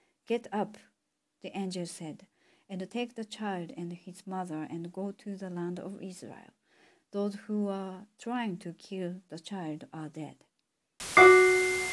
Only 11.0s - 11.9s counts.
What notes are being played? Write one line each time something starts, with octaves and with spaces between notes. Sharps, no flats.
F#4 D6 C7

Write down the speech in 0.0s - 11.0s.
Get up, the angel said, and take the child and his mother and go to the land of Israel those who are trying to kill the child are dead.